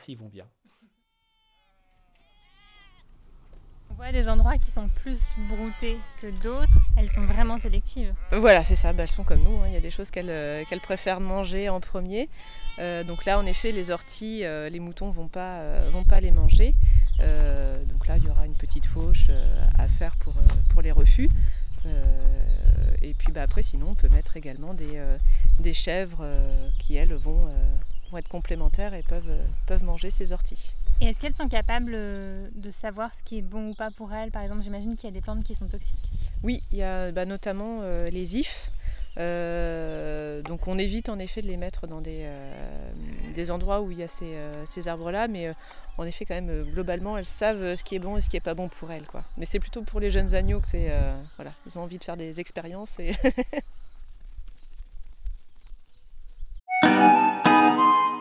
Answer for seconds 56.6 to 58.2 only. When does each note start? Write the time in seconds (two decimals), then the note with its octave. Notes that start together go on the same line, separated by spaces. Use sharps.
56.68 F#5
56.83 G3 B3 D#4 G5
56.99 G#5
57.15 A5
57.45 B3 D#4 G#4 B5
57.61 A#5
57.76 C6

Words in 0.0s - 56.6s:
s'ils vont bien. On voit des endroits qui sont plus broutés que d'autres. Elles sont vraiment sélectives. Voilà, c'est ça. Bah, elles sont comme nous. Hein. Il y a des choses qu'elles euh, qu'elles préfèrent manger en premier. donc là, en effet, les orties, les moutons vont pas, vont pas les manger. Donc là, il y aura une petite fauche à faire pour, pour les refus. Euh, et puis bah, après, sinon, on peut mettre également des, euh, des chèvres euh, qui, elles, vont, vont, être complémentaires et peuvent, peuvent manger ces orties. Et est-ce qu'elles sont capables de savoir ce qui est bon ou pas pour elles? Par exemple, j'imagine qu'il y a des plantes qui sont toxiques. Oui, il y a bah, notamment les ifs. Donc on évite en effet de les mettre dans des, des endroits où il y a ces, ces arbres-là, mais en effet quand même globalement elles savent ce qui est bon et ce qui n'est pas bon pour elles. Quoi. Mais c'est plutôt pour les jeunes agneaux que c'est... voilà, ils ont envie de faire des expériences.